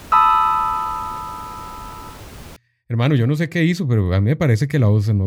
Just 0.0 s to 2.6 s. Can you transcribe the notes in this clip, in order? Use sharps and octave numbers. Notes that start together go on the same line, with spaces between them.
A5 B5 D#6 E6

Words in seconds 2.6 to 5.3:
hermano, yo no sé qué hizo, pero a mí me parece que la voz sonó